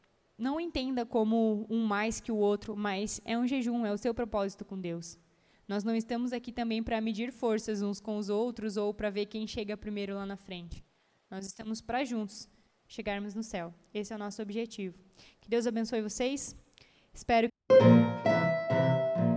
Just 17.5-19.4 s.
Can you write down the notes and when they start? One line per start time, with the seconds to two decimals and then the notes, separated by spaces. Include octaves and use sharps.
17.70 C5
17.80 A#2 F3 A#4
18.25 C3 E3 E5
18.70 C3 E3 E5
19.15 A#2 F3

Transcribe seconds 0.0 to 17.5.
não entenda como um mais que o outro, mas é um jejum, é o seu propósito com Deus. Nós não estamos aqui também para medir forças uns com os outros ou para ver quem chega primeiro lá na frente. Nós estamos para juntos chegarmos no céu. Esse é o nosso objetivo. Que Deus abençoe vocês. Espero